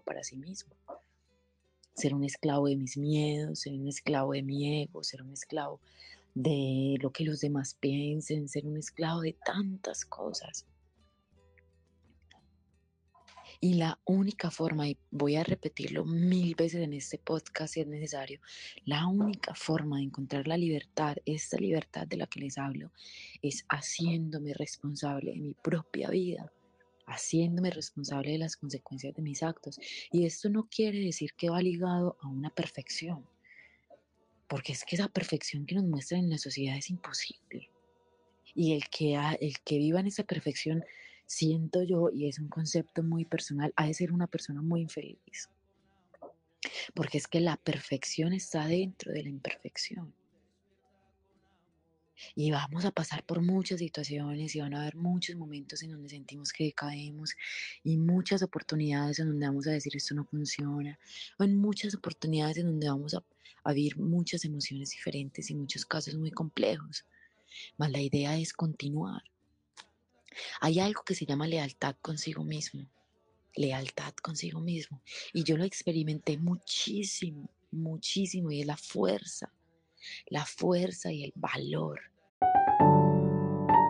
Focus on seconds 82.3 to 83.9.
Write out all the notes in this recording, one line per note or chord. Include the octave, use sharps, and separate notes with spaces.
F#5
G5
G#5
G1 G2 D3 F#3 A5
A5
A#5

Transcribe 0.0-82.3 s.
para sí mismo ser un esclavo de mis miedos, ser un esclavo de mi ego, ser un esclavo de lo que los demás piensen, ser un esclavo de tantas cosas. Y la única forma, y voy a repetirlo mil veces en este podcast si es necesario, la única forma de encontrar la libertad, esta libertad de la que les hablo, es haciéndome responsable de mi propia vida, haciéndome responsable de las consecuencias de mis actos. Y esto no quiere decir que va ligado a una perfección porque es que esa perfección que nos muestran en la sociedad es imposible. Y el que, el que viva en esa perfección, siento yo, y es un concepto muy personal, ha de ser una persona muy infeliz. Porque es que la perfección está dentro de la imperfección. Y vamos a pasar por muchas situaciones y van a haber muchos momentos en donde sentimos que caemos y muchas oportunidades en donde vamos a decir esto no funciona, o en muchas oportunidades en donde vamos a, a vivir muchas emociones diferentes y muchos casos muy complejos. Mas la idea es continuar. Hay algo que se llama lealtad consigo mismo, lealtad consigo mismo. Y yo lo experimenté muchísimo, muchísimo y es la fuerza la fuerza y el valor